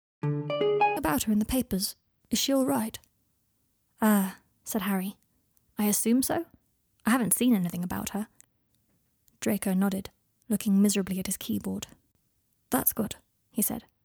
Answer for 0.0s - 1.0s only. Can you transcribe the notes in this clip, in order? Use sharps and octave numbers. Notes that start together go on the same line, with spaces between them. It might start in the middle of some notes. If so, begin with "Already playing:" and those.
D3
D5
G#4
G#5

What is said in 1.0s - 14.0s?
about her in the papers? Is she all right? Ah, uh, said Harry. I assume so. I haven't seen anything about her. Draco nodded, looking miserably at his keyboard. That's good, he said.